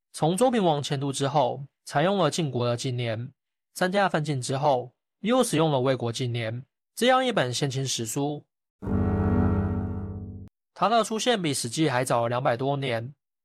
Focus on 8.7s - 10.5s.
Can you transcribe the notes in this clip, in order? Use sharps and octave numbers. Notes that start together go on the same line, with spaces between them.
G1 E2